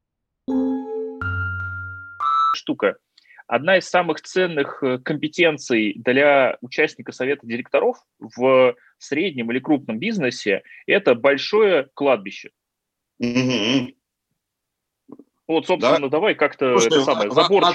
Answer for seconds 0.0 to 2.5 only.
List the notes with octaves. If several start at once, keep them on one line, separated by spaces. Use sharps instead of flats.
C4 A4 G#5
F#2 F6
F6
C6 D6 E6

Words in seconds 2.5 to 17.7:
штука– одна из самых ценных э, компетенций для участника совета директоров в среднем или крупном бизнесе– это большое кладбище. Mm-hmm. Вот, собственно, да? давай как-то Слушай, это самое, заборчик